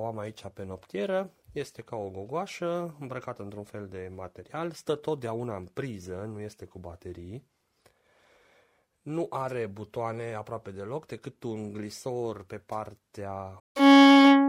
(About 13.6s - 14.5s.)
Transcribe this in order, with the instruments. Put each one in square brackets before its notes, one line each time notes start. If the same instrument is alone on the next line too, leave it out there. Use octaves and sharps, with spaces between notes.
[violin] C#4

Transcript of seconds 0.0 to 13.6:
am aici pe noptieră, este ca o gogoașă îmbrăcată într-un fel de material, stă totdeauna în priză, nu este cu baterii. Nu are butoane aproape deloc, decât un glisor pe partea,